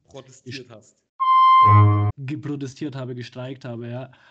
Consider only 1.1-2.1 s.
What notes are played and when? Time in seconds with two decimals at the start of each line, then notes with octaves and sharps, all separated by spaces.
1.21 C6
1.64 G#2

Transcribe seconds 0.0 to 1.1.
Protestiert hast.